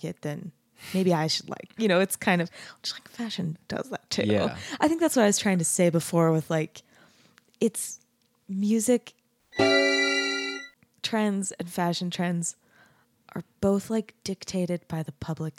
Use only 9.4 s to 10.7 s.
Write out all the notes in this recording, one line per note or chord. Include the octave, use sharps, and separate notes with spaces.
C#4 G4 C#5 E5 G5 F6 B6 D7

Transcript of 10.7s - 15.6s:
trends and fashion trends are both like dictated by the public